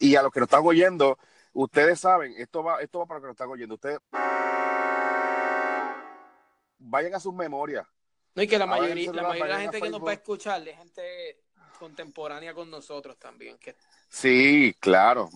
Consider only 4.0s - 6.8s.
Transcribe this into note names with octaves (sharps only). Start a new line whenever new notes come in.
C4 C#4 D#4 F#4 G4 A4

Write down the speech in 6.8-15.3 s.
vayan a sus memorias. No, y que la mayoría, la mayoría de la gente que nos va a escuchar es gente contemporánea con nosotros también. Que... Sí, claro,